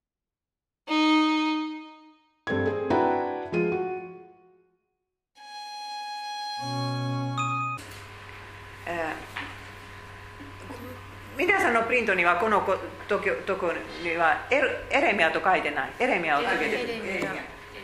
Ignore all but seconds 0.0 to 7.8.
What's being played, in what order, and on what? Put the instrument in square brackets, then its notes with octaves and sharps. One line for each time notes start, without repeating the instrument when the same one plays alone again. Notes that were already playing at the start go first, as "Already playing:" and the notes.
[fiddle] D#4
[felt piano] G2 C4 A4 G#6
C4 G#4
D4 E4 F#4 B4 G5 A#5
F3 G#3 F4 D#7
F#4
[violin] G#5
[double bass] B2 C#4
[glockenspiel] D#6 D#7